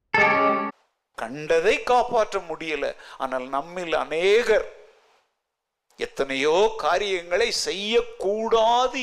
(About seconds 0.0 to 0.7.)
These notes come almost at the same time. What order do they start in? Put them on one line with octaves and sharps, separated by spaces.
A4 G#3 G4 C#4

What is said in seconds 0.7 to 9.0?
கண்டதை காப்பாற்ற முடியல. ஆனால் நம்மில் அநேகர் எத்தனையோ காரியங்களை செய்யக்கூடாது